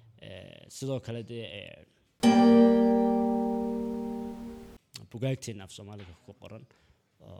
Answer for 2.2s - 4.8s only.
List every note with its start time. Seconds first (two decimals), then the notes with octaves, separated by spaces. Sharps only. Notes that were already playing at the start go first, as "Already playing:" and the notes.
2.23 G3 A#3 G5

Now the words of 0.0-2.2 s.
sidoo kale dee ee,